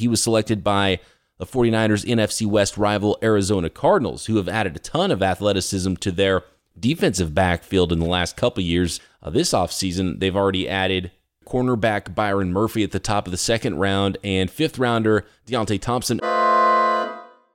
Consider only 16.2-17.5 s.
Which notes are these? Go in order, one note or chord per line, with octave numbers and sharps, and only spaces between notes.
A3 F4 B4 C5 D#5 B5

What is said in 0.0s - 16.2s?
He was selected by the 49ers NFC West rival Arizona Cardinals, who have added a ton of athleticism to their defensive backfield in the last couple years. Uh, this offseason, they've already added cornerback Byron Murphy at the top of the second round, and fifth rounder Deionte Thompson